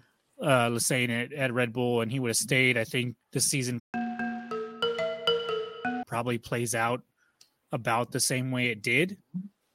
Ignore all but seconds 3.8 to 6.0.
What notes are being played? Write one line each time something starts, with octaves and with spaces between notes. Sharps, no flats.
A#3
A#3
A4
A#4
E5
A#4
A4
B3